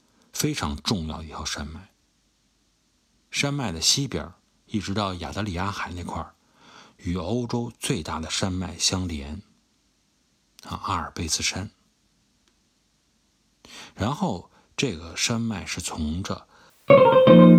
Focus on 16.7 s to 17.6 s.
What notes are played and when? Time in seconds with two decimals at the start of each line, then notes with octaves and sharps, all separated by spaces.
16.90 C#5
16.98 C5
17.05 A#4
17.12 C5
17.27 F3 A#3 D#4 C5
17.39 C5